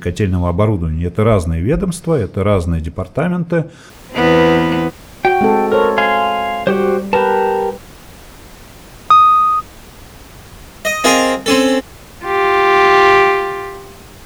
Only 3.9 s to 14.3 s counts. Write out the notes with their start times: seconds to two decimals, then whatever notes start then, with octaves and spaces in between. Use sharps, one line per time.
4.13 E2 B3 C4
5.25 F#4 G5
5.41 G#3 C4 A4
5.72 A4 A#4 C5 C#5
5.98 F5 G#5 C6
6.67 G3 F#4 G4 C5
7.13 G4 A#4 B4 A5
9.10 D#6
10.85 D#5
11.04 C4 F4 G#4 A#4 D#5
11.46 C4 C#4 A4
12.25 F4 G4